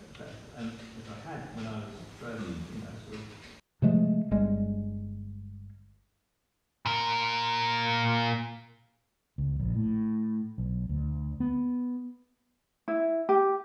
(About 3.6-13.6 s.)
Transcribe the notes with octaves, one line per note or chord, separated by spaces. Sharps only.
C3 F3 G#3 A3
G1 G3 G#3
A#2 A#4
C#2
A#1
A2
B1
D2
B3
E4
G4